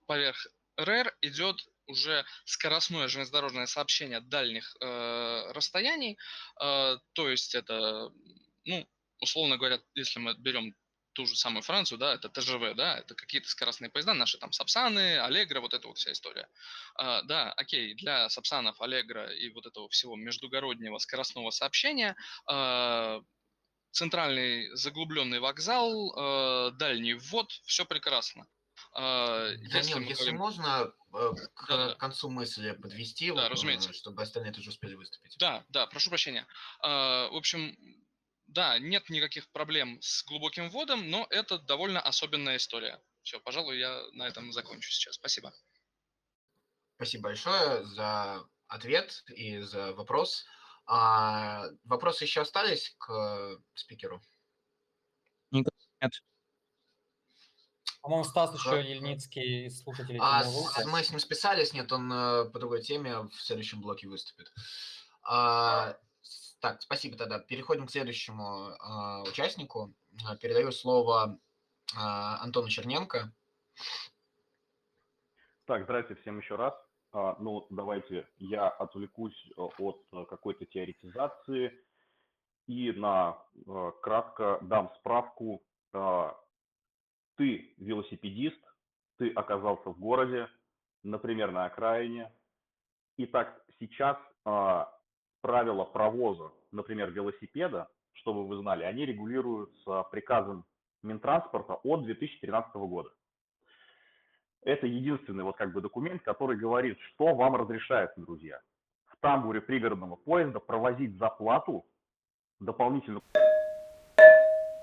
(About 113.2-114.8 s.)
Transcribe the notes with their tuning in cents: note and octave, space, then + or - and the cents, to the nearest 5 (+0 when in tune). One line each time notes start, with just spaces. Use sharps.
D#5 -10
D#5 +25